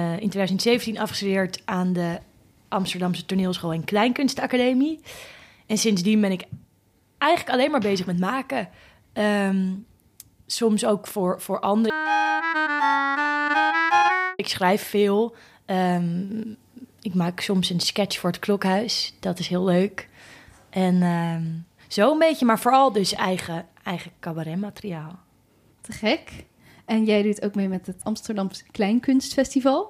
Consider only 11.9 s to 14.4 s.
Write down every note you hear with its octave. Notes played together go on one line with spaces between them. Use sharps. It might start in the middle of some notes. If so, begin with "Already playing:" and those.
Already playing: D#4
G#5
E4
D#4
D4
C#4 A5
D4 A5
D4
D#4 G#5
E4
F4 G#5
F4
F#4